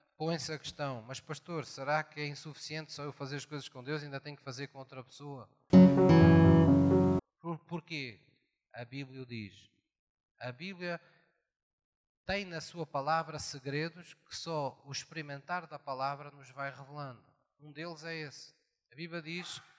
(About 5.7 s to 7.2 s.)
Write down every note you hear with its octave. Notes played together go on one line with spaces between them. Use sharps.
C#3 F#3
F#3
E3
F#2
F#2
C#3
F#3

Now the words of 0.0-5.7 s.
põe-se a questão: mas, pastor, será que é insuficiente só eu fazer as coisas com Deus ainda tenho que fazer com outra pessoa?